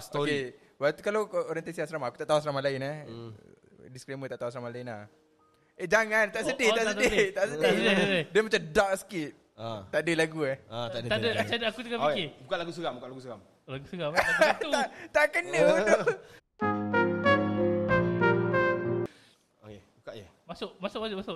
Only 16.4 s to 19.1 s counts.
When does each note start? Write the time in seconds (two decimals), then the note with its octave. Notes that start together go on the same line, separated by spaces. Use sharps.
16.62 G#2 G#4
16.93 F3 C4 A#4
17.25 G#2 C#5
17.57 F3 C4
17.89 A#1 C5
18.21 A#2 G3 A#4
18.53 A#1 C5
18.85 A#2 G3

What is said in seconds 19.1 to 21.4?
Okay, buka je. Masuk, masuk, masuk, masuk.